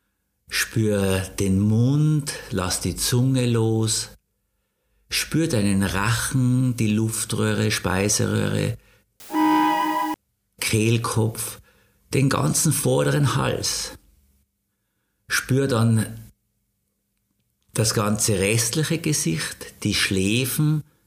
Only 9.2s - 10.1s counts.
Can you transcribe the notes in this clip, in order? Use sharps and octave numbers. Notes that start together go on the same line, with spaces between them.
D#4 G#5 B5